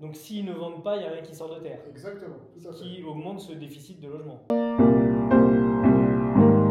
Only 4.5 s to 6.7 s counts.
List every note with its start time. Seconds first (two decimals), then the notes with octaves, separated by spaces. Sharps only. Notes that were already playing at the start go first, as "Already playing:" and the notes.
Already playing: A#3 D5
4.78 C2 A#2 G3 A#3
5.31 C2 A#2 G3 A#3 C5
5.83 C2 A#2 G3 A#3
6.35 G#2 D#3 G3 A#3